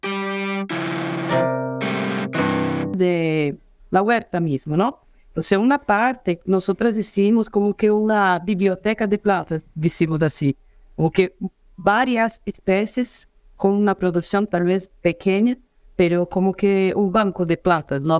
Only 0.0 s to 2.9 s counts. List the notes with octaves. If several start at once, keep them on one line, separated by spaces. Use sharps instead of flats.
G3 G4
C#3 F3 E4
C3 A#4 D5
G#2 G3 A3
G2 C3 E3 F#4